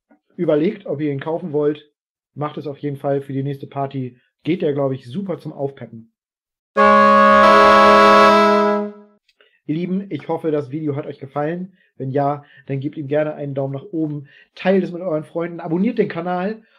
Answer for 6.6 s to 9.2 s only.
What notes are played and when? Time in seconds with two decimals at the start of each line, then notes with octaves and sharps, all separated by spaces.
6.77 G#3 C#5
7.43 E4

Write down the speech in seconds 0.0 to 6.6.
überlegt, ob ihr ihn kaufen wollt, macht es auf jeden Fall für die nächste Party. Geht der, glaube ich, super zum Aufpeppen.